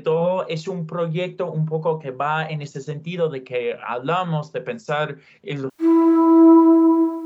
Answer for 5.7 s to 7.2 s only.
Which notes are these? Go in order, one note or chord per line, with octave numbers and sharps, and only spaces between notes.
E4